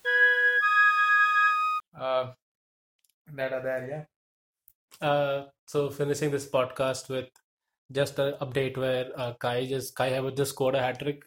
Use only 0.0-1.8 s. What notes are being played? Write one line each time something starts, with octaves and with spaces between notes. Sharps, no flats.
B4 G#6
D#6